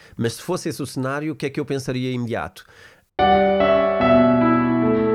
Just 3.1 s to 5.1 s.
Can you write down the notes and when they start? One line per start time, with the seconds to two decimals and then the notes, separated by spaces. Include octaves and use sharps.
3.19 G3 D5 F#5
3.60 C#4 E5
4.00 B2 E5
4.41 E4
4.82 A3